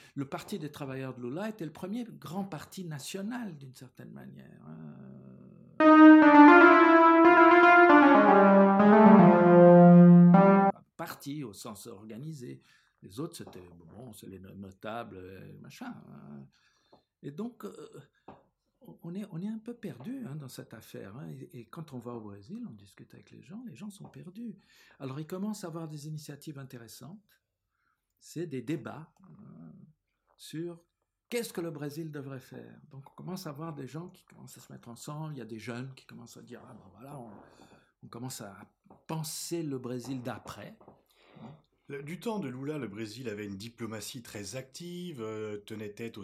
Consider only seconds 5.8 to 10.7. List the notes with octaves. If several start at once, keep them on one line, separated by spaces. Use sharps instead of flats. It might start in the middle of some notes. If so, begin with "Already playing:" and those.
Already playing: D#4
D4
D4
F4
E4
F4
E4
F4
F4
D4
C#4
G#3
G3
G#3
A3
G3
F3
G3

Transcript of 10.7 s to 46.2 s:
parti au sens organisé. Les autres, c'était, bon, c'est les notables, euh, machin. Hein. Et donc, euh, on est, on est un peu perdu hein, dans cette affaire. Hein. Et, quand on va au Brésil, on discute avec les gens, les gens sont perdus. Alors, ils commencent à avoir des initiatives intéressantes. C'est des débats sur qu'est-ce que le Brésil devrait faire. Donc, on commence à voir des gens qui commencent à se mettre ensemble. Il y a des jeunes qui commencent à dire, ah ben voilà, on, on commence à penser le Brésil d'après. Du temps de Lula, le Brésil avait une diplomatie très active, euh, tenait tête aux